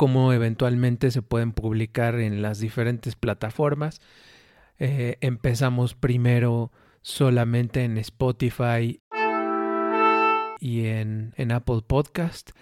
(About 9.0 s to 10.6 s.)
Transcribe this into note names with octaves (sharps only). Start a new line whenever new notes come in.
A3 E4 G4 A4
A4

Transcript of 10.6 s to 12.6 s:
y en, Apple Podcast,